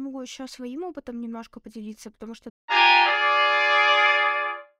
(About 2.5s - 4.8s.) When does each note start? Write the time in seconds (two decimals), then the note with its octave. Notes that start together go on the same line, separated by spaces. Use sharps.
2.70 D4 F4 G4 G#5 A#5
3.06 F4 G#4 D5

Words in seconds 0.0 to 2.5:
могу еще своим опытом немножко поделиться, потому что